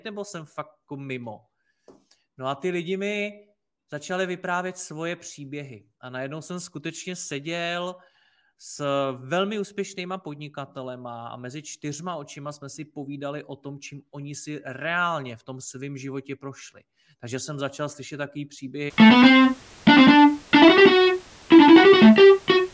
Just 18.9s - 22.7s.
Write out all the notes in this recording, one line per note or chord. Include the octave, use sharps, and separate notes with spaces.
A3
B3
C4
D4
C4
D4
D4
E4
F#4
G4
F#4
E4
D4
E4
F#4
G4
F#4
A3
G4
F#4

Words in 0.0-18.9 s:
nebo jsem fakt jako mimo? No a ty lidi mi začali vyprávět svoje příběhy. A najednou jsem skutečně seděl s velmi úspěšnýma podnikatelema a mezi čtyřma očima jsme si povídali o tom, čím oni si reálně v tom svém životě prošli. Takže jsem začal slyšet takový příběhy